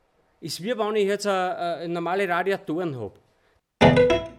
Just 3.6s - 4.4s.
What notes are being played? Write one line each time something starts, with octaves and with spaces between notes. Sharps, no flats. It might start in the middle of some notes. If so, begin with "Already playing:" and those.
E2 C#3 E3 G#3 B4
B4
E4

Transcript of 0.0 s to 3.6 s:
ist wie wenn ich jetzt eine, eine normale Radiatoren habe.